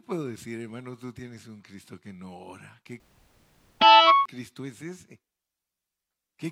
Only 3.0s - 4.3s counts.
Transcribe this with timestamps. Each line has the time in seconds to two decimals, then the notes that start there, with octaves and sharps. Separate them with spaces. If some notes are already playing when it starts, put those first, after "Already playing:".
3.82 E4 A5
4.07 C#6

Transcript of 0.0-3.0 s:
puedo decir, hermano, tú tienes un Cristo que no ora. ¿Qué